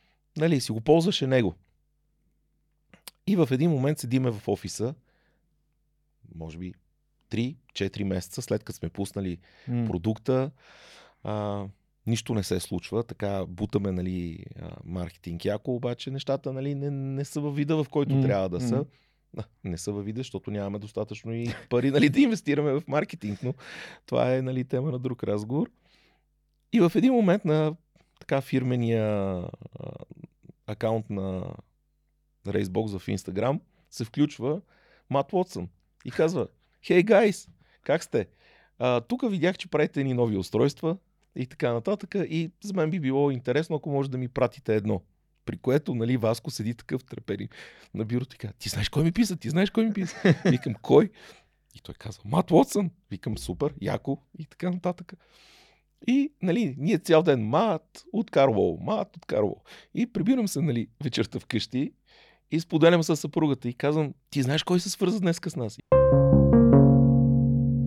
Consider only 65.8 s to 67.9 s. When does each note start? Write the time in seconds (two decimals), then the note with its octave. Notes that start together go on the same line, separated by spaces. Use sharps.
65.92 C#2 C5
66.12 C#3
66.33 C#2
66.53 A#3
66.73 C#3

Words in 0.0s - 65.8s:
нали, си го ползваше него. И в един момент седиме в офиса, може би 3-4 месеца след като сме пуснали М. продукта, а, нищо не се случва, така бутаме нали, маркетинг яко, обаче нещата нали, не, не са във вида, в който М, трябва да са. А, Не са във вида, защото нямаме достатъчно и пари нали, да инвестираме в маркетинг, но това е нали, тема на друг разговор. И в един момент на така фирмения а, акаунт на Racebox в Instagram се включва Мат Уотсън и казва Хей, guys, как сте? Тук видях, че правите ни нови устройства и така нататък и за мен би било интересно, ако може да ми пратите едно. При което, нали, Васко седи такъв трепери на бюрото и казва, ти знаеш кой ми писа, ти знаеш кой ми писа. Викам, кой? И той казва, Мат Уотсън. Викам, супер, яко и така нататък. И, нали, ние цял ден мат от Карло, мат от Карло. И прибирам се, нали, вечерта вкъщи и споделям с съпругата и казвам, ти знаеш кой се свърза днес с нас?